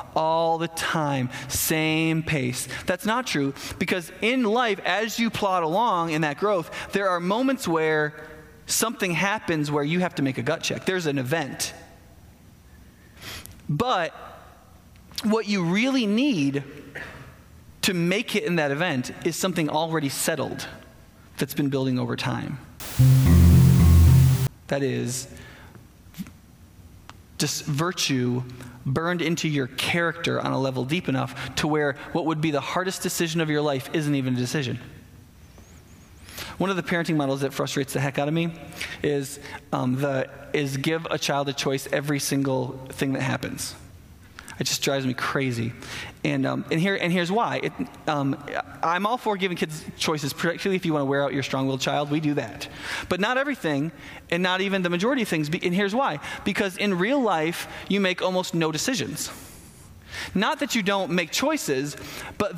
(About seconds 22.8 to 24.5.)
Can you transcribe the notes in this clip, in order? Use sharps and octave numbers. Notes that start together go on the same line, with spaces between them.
C3
E2 F3
C3
E2
C3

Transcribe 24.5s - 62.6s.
That is, virtue burned into your character on a level deep enough to where what would be the hardest decision of your life isn't even a decision. One of the parenting models that frustrates the heck out of me is, um, the, is give a child a choice every single thing that happens. It just drives me crazy. And, um, and, here, and here's why. It, um, I'm all for giving kids choices, particularly if you want to wear out your strong willed child. We do that. But not everything, and not even the majority of things. And here's why. Because in real life, you make almost no decisions. Not that you don't make choices, but